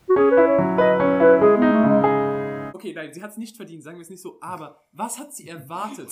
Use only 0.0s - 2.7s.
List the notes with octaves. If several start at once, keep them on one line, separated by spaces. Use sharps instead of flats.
F#4
C#4 G#4
B4
E4
C#5
F#3
B4 D#5
C#4 C#5
E4 B4
G#3 G#4
B3 D#4
A3
C#3
G#3
G#4